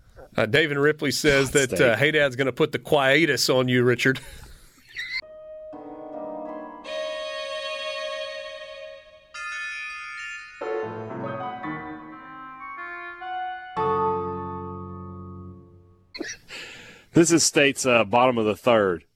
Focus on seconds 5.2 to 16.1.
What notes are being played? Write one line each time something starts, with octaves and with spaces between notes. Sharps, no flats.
D#5
D3 D#3 B3
G3 A#3 D#4
C#5 E5 B5 C6
C#5 D#5
D#6 F6 A6 C7 D#7 E7
F#6 A6 C#7 D#7 E7
D7 D#7
C7
A#6 F7
F4 F#4 A4 B4 C#5
A2 F3
A2 C3 G3
C#5 D#6 G6
F#5 B5
D#2 D#3 B5 C#6 A6 B6
C4
C#6
F4
F#5
F#2 C#3 F3 A4 C#6 D#6